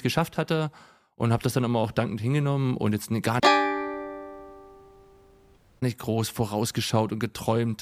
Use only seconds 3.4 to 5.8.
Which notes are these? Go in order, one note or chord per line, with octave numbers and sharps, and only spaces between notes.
D4 G4 G#5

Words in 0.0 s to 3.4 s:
es geschafft hatte und habe das dann immer auch dankend hingenommen und jetzt gar